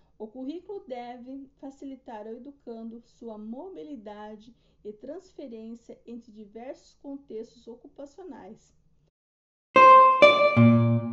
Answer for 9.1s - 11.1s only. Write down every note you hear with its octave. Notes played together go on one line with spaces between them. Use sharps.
C5
D5
A#2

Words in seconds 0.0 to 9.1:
o currículo deve facilitar ao educando sua mobilidade e transferência entre diversos contextos ocupacionais.